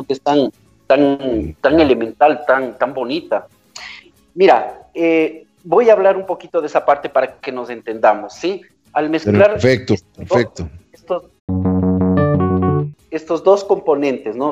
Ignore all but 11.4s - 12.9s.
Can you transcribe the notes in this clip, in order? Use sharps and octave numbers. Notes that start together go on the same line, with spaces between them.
F#2
F#2
F#2
F#2
D3 D5
F#2
F#4
F#2
F#4
D3